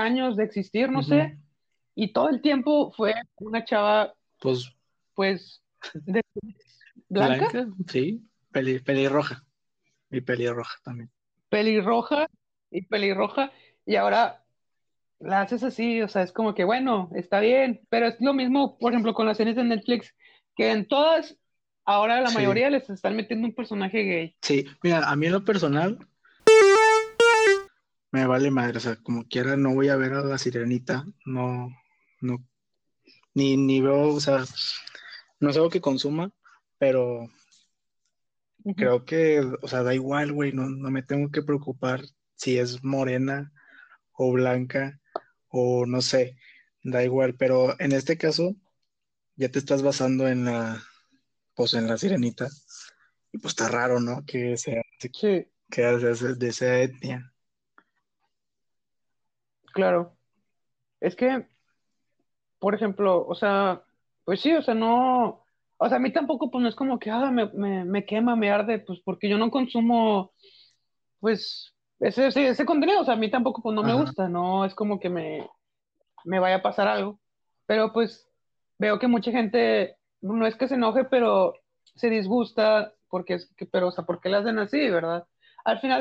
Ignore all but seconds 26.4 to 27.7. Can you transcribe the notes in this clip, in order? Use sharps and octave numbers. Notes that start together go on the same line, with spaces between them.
A4
G4
A4
A#4
A4
G4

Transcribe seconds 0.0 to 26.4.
años de existir, no sé. Y todo el tiempo fue una chava pues. Pues. ¿Blanca? Sí, pelirroja. Y pelirroja también. Pelirroja y pelirroja. Y ahora la haces así, o sea, es como que bueno, está bien, pero es lo mismo, por ejemplo, con las series de Netflix, que en todas, ahora la mayoría les están metiendo un personaje gay. Sí, mira, a mí en lo personal